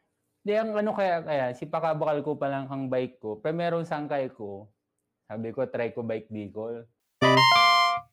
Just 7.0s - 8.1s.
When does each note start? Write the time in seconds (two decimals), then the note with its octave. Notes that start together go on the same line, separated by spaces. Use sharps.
7.22 C3 D5 D#5 B5
7.37 A#5 C6
7.52 F5 D6